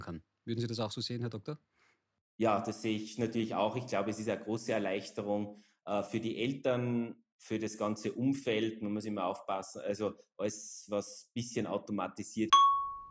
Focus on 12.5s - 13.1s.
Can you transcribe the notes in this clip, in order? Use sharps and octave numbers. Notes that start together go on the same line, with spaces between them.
C#6